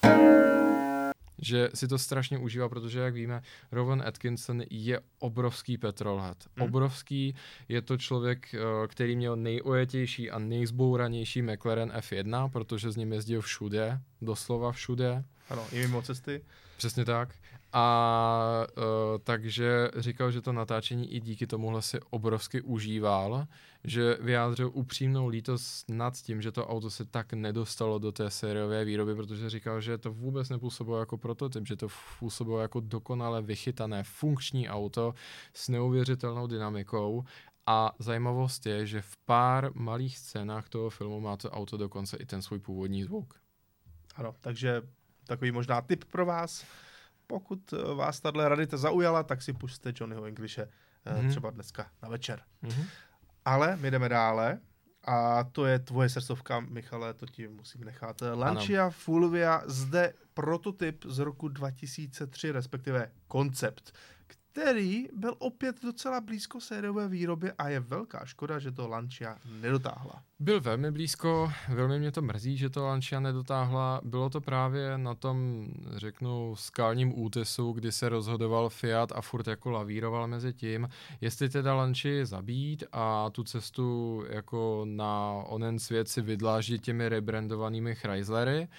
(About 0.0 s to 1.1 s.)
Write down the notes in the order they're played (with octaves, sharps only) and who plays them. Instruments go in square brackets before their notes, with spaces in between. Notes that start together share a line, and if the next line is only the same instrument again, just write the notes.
[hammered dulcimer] C#3 [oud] A#3 D#4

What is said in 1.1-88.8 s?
Že si to strašně užívá, protože, jak víme, Rowan Atkinson je obrovský petrolhead. Hmm. Obrovský, je to člověk, eh, který měl nejojetější a nejzbouranější McLaren F1, protože s ním jezdil všude, doslova všude. Ano, i mimo cesty. Přesně tak. A uh, takže říkal, že to natáčení i díky tomuhle si obrovsky užíval, že vyjádřil upřímnou lítost nad tím, že to auto se tak nedostalo do té sériové výroby, protože říkal, že to vůbec nepůsobilo jako prototyp, že to působilo jako dokonale vychytané funkční auto s neuvěřitelnou dynamikou a zajímavost je, že v pár malých scénách toho filmu má to auto dokonce i ten svůj původní zvuk. Ano, takže takový možná tip pro vás. Pokud eh, vás tahle radita zaujala, tak si pusťte Johnnyho Englishe Mhm. hmm. třeba dneska na večer. Mm-hmm. Ale my jdeme dále. A to je tvoje srdcovka, Michale, to ti musím nechat. Lancia Fulvia, zde prototyp z roku 2003, respektive koncept, který byl opět docela blízko sériové výrobě a je velká škoda, že to Lancia nedotáhla. Byl velmi blízko, velmi mě to mrzí, že to Lancia nedotáhla. Bylo to právě na tom, řeknu, skalním útesu, kdy se rozhodoval Fiat a furt jako lavíroval mezi tím, jestli teda Lanči zabít a tu cestu jako na onen svět si vydláždit těmi rebrandovanými Chryslery,